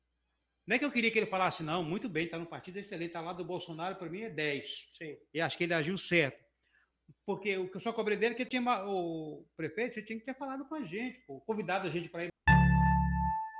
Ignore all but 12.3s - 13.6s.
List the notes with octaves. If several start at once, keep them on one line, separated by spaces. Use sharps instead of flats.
C#2 C#3 F3 A5